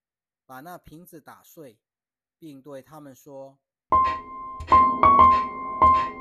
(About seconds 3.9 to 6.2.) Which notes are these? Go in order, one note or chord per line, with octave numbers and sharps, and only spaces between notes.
C6
C6
C#6
C6
C6